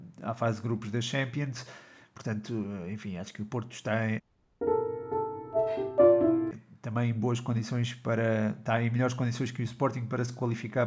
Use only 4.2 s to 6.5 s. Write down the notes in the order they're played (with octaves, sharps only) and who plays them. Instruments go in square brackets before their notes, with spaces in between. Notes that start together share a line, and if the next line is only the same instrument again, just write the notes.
[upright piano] A#4
A4
A4
[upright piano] A4 [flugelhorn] E5
[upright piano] G4
[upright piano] F4 [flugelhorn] D5
[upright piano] E4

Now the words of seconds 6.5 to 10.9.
também em boas condições para está em melhores condições que o Sporting para se qualificar